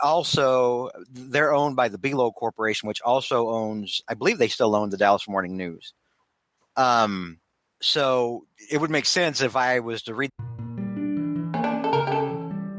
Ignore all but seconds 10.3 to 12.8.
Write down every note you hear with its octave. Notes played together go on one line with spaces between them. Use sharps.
A#2
A#2
G3
D4
E3
E3
A#3 C#4
D4
C#4
A4
C#3 A#4
G4
C#4 A4
E3
G3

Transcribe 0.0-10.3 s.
also they're owned by the Belo Corporation, which also owns. I believe they still own the Dallas Morning News. Um, so it would make sense if I was to read